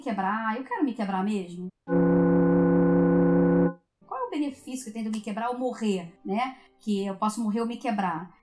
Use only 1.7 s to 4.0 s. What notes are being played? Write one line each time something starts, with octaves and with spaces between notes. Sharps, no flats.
F3 C#4 F4 B4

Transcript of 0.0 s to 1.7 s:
quebrar, eu quero me quebrar mesmo?